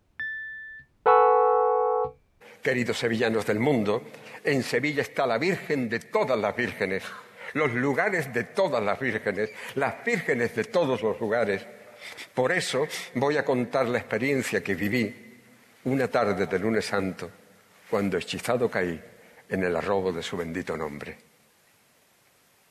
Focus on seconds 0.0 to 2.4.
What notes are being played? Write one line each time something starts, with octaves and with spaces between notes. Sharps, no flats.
A6
A4 B4 F#5 G#5 C#6 E6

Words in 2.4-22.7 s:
queridos sevillanos del mundo, en Sevilla está la Virgen de todas las vírgenes, los lugares de todas las vírgenes, las vírgenes de todos los lugares. Por eso voy a contar la experiencia que viví una tarde de lunes santo, cuando hechizado caí en el arrobo de su bendito nombre.